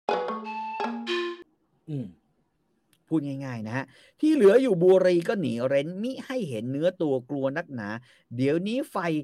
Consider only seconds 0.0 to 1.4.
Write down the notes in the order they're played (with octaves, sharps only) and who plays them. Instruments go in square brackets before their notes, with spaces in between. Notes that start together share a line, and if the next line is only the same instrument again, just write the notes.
[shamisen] F#3 B4 G#5 [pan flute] G#4
[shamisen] A3
[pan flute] A5
[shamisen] A#3 G#4
[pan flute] F4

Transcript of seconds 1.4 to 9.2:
อืมพูดง่ายๆนะฮะที่เหลืออยู่บุรีก็หนีเร้นมิให้เห็นเนื้อตัวกลัวนักหนาเดี๋ยวนี้ไฟ